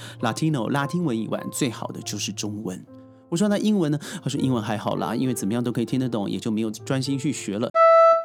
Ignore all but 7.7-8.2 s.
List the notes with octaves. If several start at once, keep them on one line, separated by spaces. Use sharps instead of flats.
E5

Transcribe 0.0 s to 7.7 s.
Latino 拉丁文以外，最好的就是中文。我说那英文呢？他说英文还好啦，因为怎么样都可以听得懂，也就没有专心去学了。